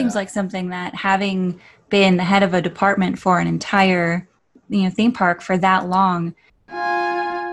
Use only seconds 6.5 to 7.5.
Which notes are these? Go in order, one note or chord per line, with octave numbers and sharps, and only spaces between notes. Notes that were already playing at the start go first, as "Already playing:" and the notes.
F4 G#5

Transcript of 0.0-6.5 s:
seems like something that having been the head of a department for an entire, you know, theme park for that long,